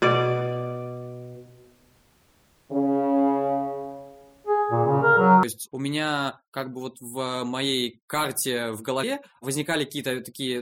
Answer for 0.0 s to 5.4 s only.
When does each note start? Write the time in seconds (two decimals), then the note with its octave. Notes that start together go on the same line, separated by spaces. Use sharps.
0.02 B2 D5
2.72 C#3
4.47 G#4
4.71 A#2
4.86 C#3
5.03 A#4
5.18 F#3